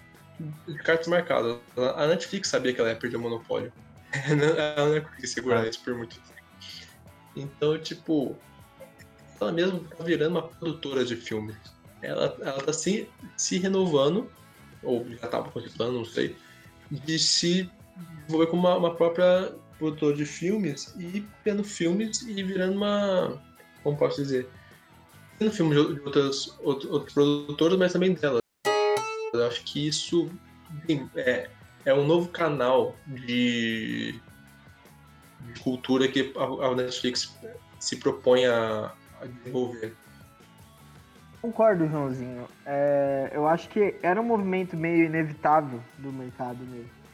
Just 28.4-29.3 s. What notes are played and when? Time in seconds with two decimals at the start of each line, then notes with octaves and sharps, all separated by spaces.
28.65 C#4 D#4 G#4
28.97 A4